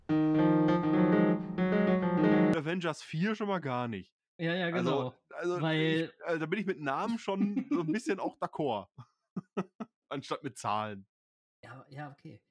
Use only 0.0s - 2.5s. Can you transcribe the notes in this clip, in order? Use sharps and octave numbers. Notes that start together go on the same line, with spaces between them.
D#3
D#3
F3
F3
D#3
F#3
F3
G#3
F#3
G#3
F#3
F3
D#3
G#3
F#3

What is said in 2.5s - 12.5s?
Avengers 4 schon mal gar nicht. Ja, ja, genau. Also, also Weil- ich, also da bin ich mit Namen schon so ein bisschen auch d'accord. Anstatt mit Zahlen. Ja, ja, okay.